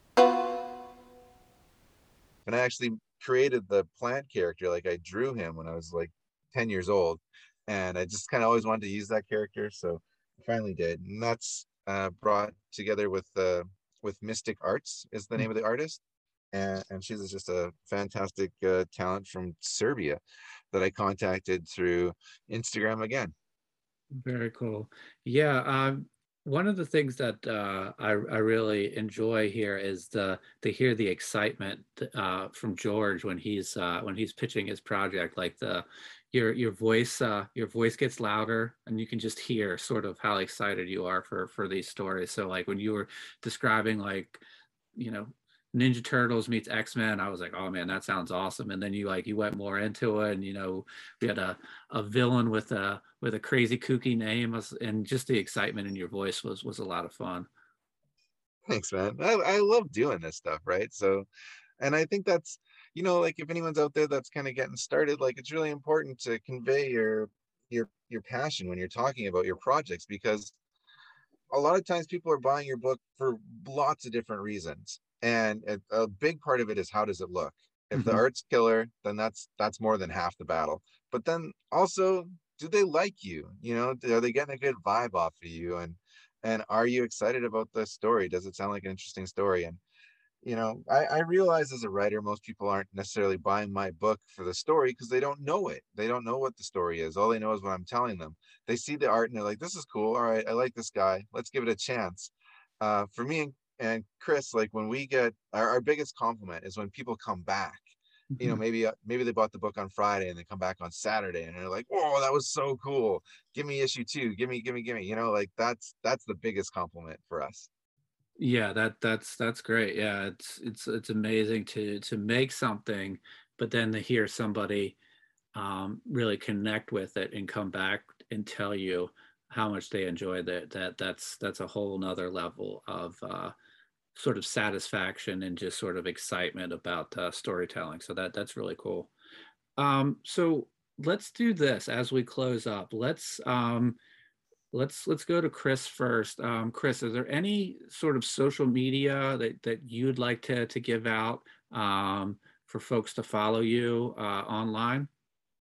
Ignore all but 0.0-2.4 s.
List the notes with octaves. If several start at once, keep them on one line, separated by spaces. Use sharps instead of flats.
B3 F4 F#4